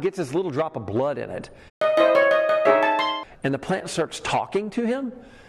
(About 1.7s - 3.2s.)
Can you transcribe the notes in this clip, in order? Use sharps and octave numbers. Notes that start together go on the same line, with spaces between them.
D#5
E4 C5 D#5
C#5
D#5
D#5
D#4 G#4 C#5 E5
A5
C6